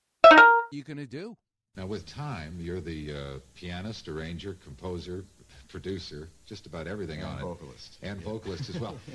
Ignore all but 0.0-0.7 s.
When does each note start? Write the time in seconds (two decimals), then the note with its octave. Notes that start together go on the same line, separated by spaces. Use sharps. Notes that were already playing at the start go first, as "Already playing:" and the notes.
0.24 E5
0.31 D#4
0.38 A#4